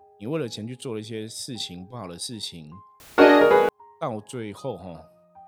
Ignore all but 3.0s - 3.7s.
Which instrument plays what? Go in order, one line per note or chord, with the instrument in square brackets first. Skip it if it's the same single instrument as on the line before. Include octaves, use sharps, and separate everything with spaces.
[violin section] D4 G#4 D#5 [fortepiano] F#4 A#4
[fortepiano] A#4
G#4 B4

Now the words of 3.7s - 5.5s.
到最后，哈，